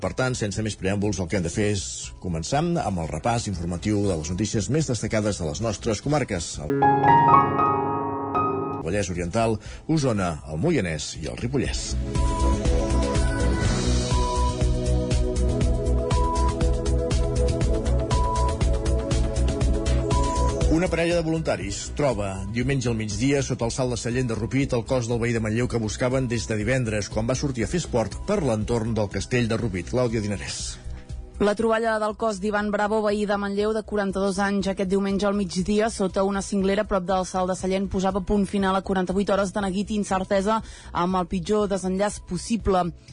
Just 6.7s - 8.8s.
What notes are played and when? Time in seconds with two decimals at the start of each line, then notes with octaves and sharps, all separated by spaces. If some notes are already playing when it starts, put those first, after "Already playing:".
Already playing: C#3
6.82 G#5
7.03 G#5
7.08 A#5
7.28 D#6
7.33 C#6
7.59 D#6
8.35 D#6